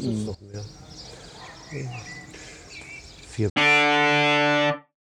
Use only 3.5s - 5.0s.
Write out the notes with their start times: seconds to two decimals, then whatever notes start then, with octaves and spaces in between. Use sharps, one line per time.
3.57 D3 D4